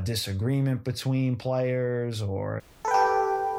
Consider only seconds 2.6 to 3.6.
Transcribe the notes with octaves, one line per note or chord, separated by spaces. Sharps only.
G4 A4 B4 G5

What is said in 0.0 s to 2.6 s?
disagreement between players or